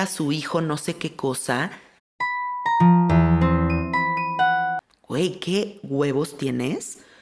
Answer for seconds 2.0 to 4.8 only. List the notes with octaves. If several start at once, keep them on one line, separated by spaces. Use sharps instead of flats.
B5
A#5
F3
E2
C4
D#7
B5
D#7
F#5